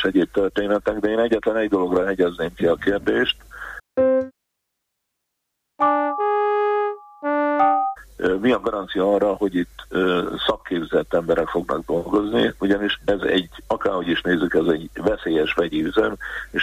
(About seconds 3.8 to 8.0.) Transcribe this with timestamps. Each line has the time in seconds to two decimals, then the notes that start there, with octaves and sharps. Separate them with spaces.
3.97 C4
5.81 D4 G#5 D6
6.19 G#4
7.24 D4
7.59 G5 D#6